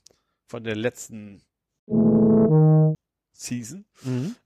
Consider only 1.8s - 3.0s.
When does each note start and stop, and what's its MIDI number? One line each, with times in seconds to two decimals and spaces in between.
1.91 2.48 39
1.91 2.48 47
1.91 2.48 52
1.91 2.48 56
1.91 2.48 57
2.48 2.87 51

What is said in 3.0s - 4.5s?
Season. Mhm.